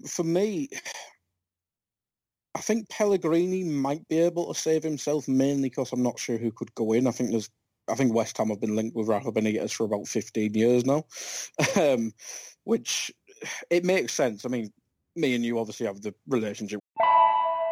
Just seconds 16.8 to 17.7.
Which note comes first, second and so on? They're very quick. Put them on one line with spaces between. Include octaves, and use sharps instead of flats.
A5 E5 B5